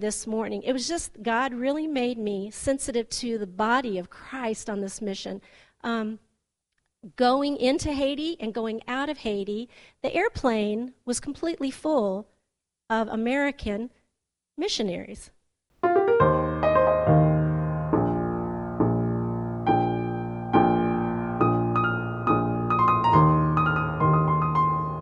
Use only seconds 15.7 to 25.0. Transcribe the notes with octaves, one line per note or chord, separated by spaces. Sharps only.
F4
G4
A#4
D#2 D#3 C5
D#5
C5
D#5
D#2 D#3 F5
A#1 A#2
A#1 A#2
A#1 A#2 G5
A#1 A#2 G5
A#1 A#2 D#6
D#6
F6
A#1 A#2 D#6
D#6
C6
D#6
A#5
D#2 D#3 C6
D#6
F6
D#6
D#2 D#3 C6
D#6
C6
D#6
C6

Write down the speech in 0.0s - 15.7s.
this morning, it was just God really made me sensitive to the body of Christ on this mission. Um, going into Haiti and going out of Haiti, the airplane was completely full of American missionaries.